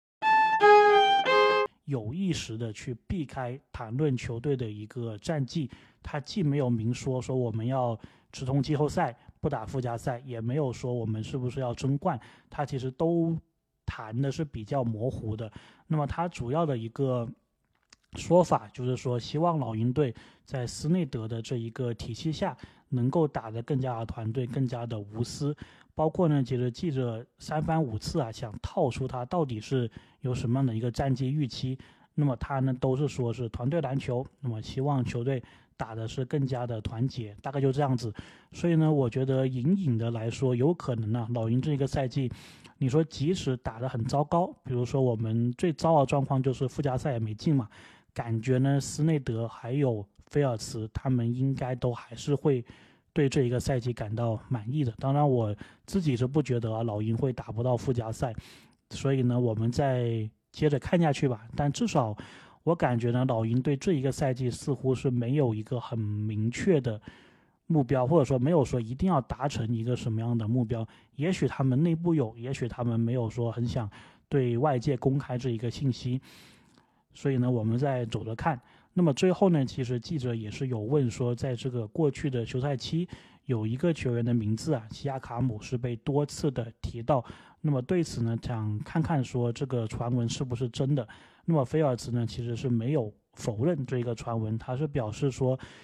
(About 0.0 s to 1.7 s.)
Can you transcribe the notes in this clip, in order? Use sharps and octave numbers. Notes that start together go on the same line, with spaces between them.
A5
G#4 G#5
G5
G#4 C5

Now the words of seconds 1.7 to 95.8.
有意识的去避开谈论球队的一个战绩。他既没有明说说我们要直通季后赛，不打附加赛，也没有说我们是不是要争冠。他其实都谈的是比较模糊的。那么，他主要的一个。说法就是说，希望老鹰队在斯内德的这一个体系下，能够打得更加团队，更加的无私。包括呢，其实记者三番五次啊，想套出他到底是有什么样的一个战绩预期。那么他呢，都是说是团队篮球，那么希望球队打的是更加的团结，大概就这样子。所以呢，我觉得隐隐的来说，有可能呢，老鹰这一个赛季，你说即使打得很糟糕，比如说我们最糟的状况就是附加赛也没进嘛。感觉呢，斯内德还有菲尔茨，他们应该都还是会对这一个赛季感到满意的。当然，我自己是不觉得，老鹰会打不到附加赛。所以呢，我们再接着看下去吧。但至少我感觉呢，老鹰对这一个赛季似乎是没有一个很明确的目标，或者说没有说一定要达成一个什么样的目标。也许他们内部有，也许他们没有说很想对外界公开这一个信息。所以呢，我们再走着看。那么最后呢，其实记者也是有问说，在这个过去的休赛期，有一个球员的名字啊，西亚卡姆是被多次的提到。那么对此呢，想看看说这个传闻是不是真的。那么菲尔兹呢，其实是没有否认这个传闻，他是表示说。